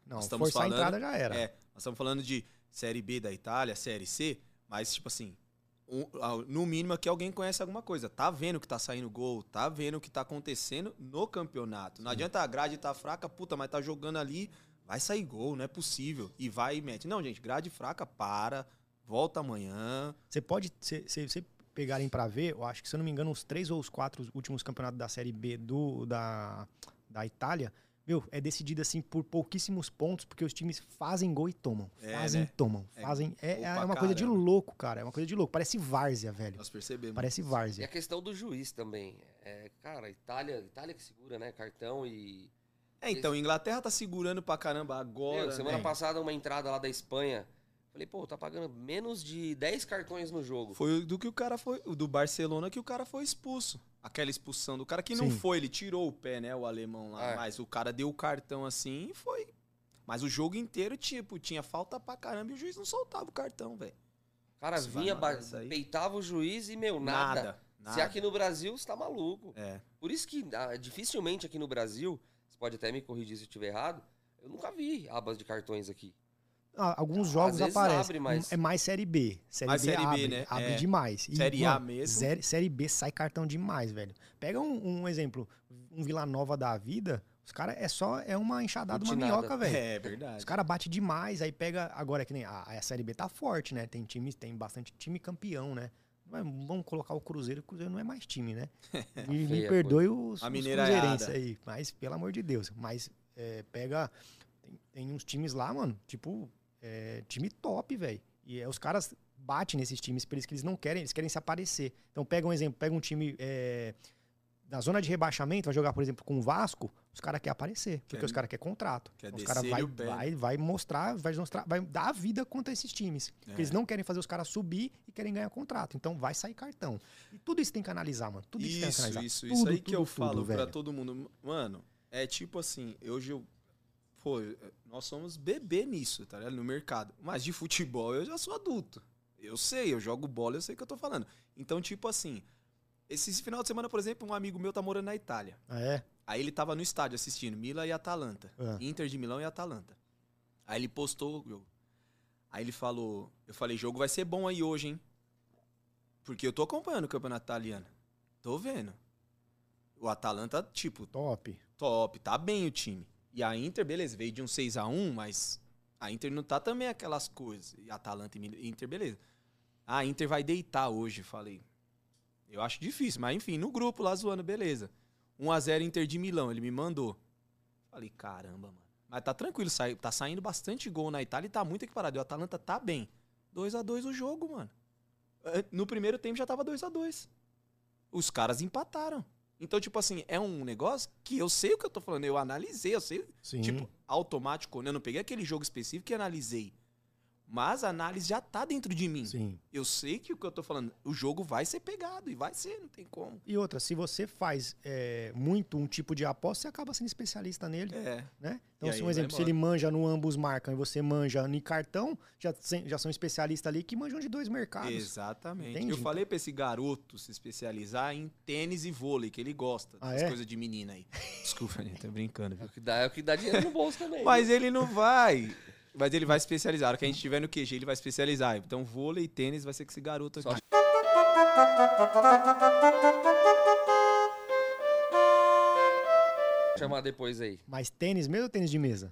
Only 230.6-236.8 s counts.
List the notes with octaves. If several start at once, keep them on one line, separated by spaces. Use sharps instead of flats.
G#4 D5
A4
E5
F4
E4
C4
B3
G#3
A3
C4
B3
C4
C4 D5
D4
C5
D4
E4 D5
G#4
G#4
G#4 C5
C5
D5
F4 D5
C5
E5
D5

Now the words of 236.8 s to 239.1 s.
chamar depois aí. Mas tênis mesmo ou tênis de mesa?